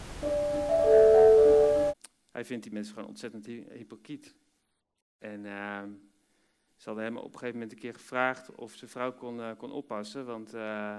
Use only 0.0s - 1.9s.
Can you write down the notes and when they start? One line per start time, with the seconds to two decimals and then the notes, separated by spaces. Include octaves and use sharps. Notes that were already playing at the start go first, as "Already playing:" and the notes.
0.22 D4 D5
0.53 D4
0.69 E5
0.79 A4 D5
0.91 E5
1.14 A4 F#5
1.38 D5
1.45 D4
1.60 D5
1.76 D4